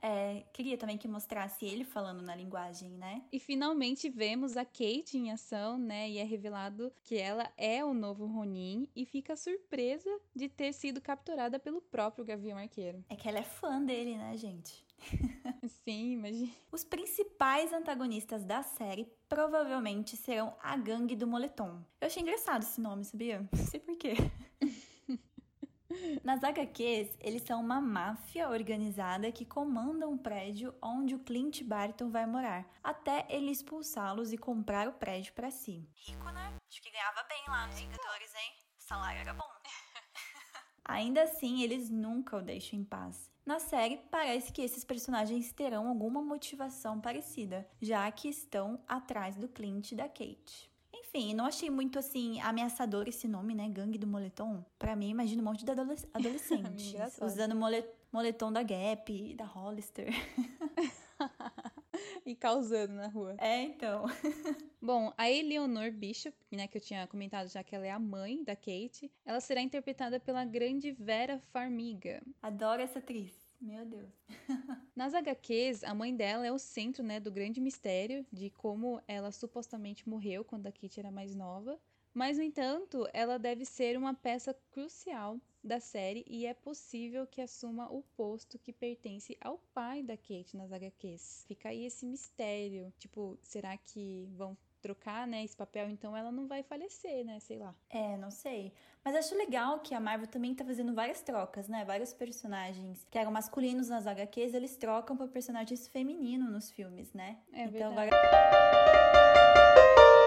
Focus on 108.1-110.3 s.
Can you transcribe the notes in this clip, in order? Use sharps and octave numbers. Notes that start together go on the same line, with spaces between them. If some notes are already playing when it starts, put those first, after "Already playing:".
D5 F5
F5
D#5 G5
D5 F5
D5 F5
D#5
D5 F5
D5 F5
D5 F5
D5 F5
C5 D#5
A#4 D5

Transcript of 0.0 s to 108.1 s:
É, queria também que mostrasse ele falando na linguagem, né? E finalmente vemos a Kate em ação, né? E é revelado que ela é o novo Ronin e fica surpresa de ter sido capturada pelo próprio Gavião Arqueiro. É que ela é fã dele, né, gente? Sim, imagina. Os principais antagonistas da série provavelmente serão a Gangue do Moletom. Eu achei engraçado esse nome, sabia? Não sei porquê. Nas HQs, eles são uma máfia organizada que comanda um prédio onde o Clint Barton vai morar, até ele expulsá-los e comprar o prédio pra si. Rico, né? Acho que ganhava bem lá nos Vingadores, hein? O salário era bom. Ainda assim, eles nunca o deixam em paz. Na série, parece que esses personagens terão alguma motivação parecida, já que estão atrás do Clint e da Kate. Enfim, não achei muito assim ameaçador esse nome, né? Gangue do Moletom. Pra mim, imagina um monte de adolesc- adolescentes usando mole- moletom da Gap, da Hollister. E causando na rua. É, então. Bom, a Eleanor Bishop, né, que eu tinha comentado já que ela é a mãe da Kate, ela será interpretada pela grande Vera Farmiga. Adoro essa atriz. Meu Deus. Nas HQs, a mãe dela é o centro, né, do grande mistério de como ela supostamente morreu quando a Kate era mais nova. Mas, no entanto, ela deve ser uma peça crucial da série e é possível que assuma o posto que pertence ao pai da Kate nas HQs. Fica aí esse mistério. Tipo, será que vão trocar, né, esse papel? Então ela não vai falecer, né? Sei lá. É, não sei. Mas acho legal que a Marvel também tá fazendo várias trocas, né? Vários personagens que eram masculinos nas HQs, eles trocam por personagens femininos nos filmes, né? É então verdade.